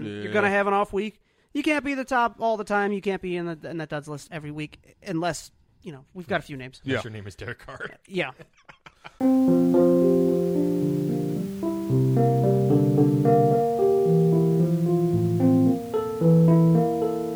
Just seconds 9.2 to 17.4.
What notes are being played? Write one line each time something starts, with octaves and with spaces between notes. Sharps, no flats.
C4
F3
F3
G4
F3
D4
D3
A#3
G3
E4
C3
A#3
G3
D3
D3
A#3
A#3
G4
E3
E4
F3
F4
A2
C4
A#3
A4
E3
E4
A#3
A4